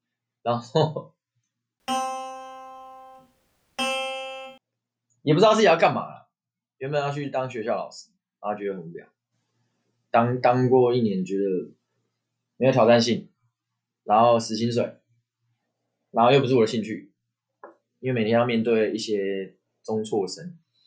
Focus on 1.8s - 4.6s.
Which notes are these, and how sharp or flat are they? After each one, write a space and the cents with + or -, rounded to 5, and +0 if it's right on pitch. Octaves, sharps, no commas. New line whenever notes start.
C4 +0
C4 +20